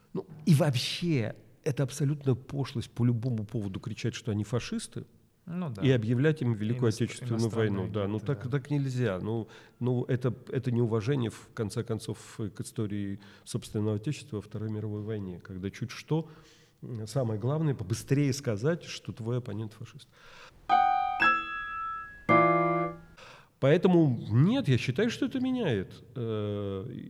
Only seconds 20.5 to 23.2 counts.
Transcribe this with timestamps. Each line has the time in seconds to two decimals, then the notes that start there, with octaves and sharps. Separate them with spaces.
20.69 F#5 G5 D#6
21.20 E6 G#6 E7
22.29 E3 E4 F4 D5 D6 C7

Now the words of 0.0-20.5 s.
Ну и вообще, это абсолютная пошлость по любому поводу кричать, что они фашисты, Ну да. и объявлять им Великую Иностр- Отечественную войну. Да, ну так, да. так нельзя. Ну, ну это, это неуважение, в конце концов, к истории собственного Отечества во Второй мировой войне, когда чуть что, самое главное, побыстрее сказать, что твой оппонент фашист.